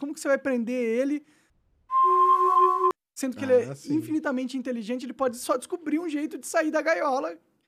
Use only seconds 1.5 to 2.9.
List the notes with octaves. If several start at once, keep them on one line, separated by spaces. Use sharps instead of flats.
C6
F#4